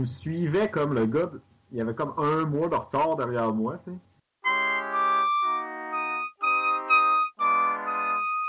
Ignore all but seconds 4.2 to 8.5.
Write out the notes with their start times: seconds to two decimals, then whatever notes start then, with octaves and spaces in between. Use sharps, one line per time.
4.44 G#3 C#4 E4 G4 C6
4.93 D6
5.43 A#3 D#4 F#4
5.92 D#6
6.41 C4 D#4 G4 D#6
6.90 D#6
7.39 G#3 B3 D4 F4 D6
7.88 D#6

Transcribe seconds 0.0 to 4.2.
suivait comme le gars. Il y avait comme un mois de retard derrière moi. Tu sais.